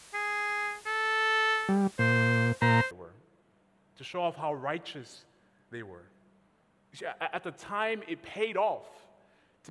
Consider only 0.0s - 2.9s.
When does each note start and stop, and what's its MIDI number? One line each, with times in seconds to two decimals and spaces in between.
0.14 0.74 68
0.86 1.76 69
1.69 1.87 55
1.99 2.52 46
1.99 2.51 72
2.62 2.81 46
2.62 2.86 72
2.62 2.81 82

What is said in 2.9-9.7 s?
were, to show off how righteous they were. See, at the time, it paid off to